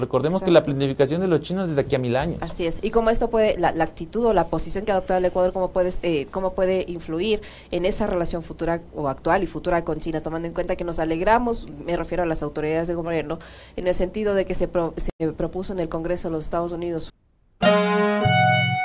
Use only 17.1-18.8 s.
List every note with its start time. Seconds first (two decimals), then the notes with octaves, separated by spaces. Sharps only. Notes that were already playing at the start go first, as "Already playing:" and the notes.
17.62 F#3 G#3 D#5 F5
18.25 A2 C3 F3 F#5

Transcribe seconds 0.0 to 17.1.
Recordemos que la planificación de los chinos es de aquí a mil años. Así es. Y cómo esto puede, la, actitud o la posición que ha adoptado el Ecuador, cómo puede, eh, cómo puede influir en esa relación futura o actual y futura con China, tomando en cuenta que nos alegramos, me refiero a las autoridades de gobierno, en el sentido de que se, se propuso en el Congreso de los Estados Unidos